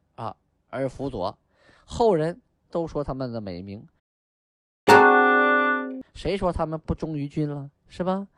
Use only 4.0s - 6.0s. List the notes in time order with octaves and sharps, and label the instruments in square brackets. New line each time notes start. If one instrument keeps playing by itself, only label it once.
[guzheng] C4 F#4 A5 [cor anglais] D4 [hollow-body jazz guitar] G#4 D5 A#5